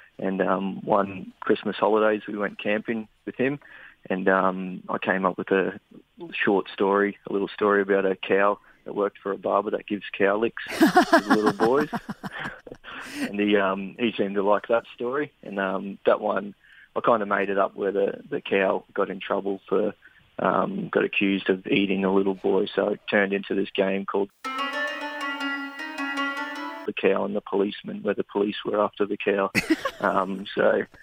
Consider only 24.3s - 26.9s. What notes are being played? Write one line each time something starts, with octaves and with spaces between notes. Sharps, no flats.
C4
C#4
D4
D#4
D4
C#4
C#4
D#4
C#4
C#4
D4
E4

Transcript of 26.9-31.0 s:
the cow and the policeman, where the police were after the cow. um, so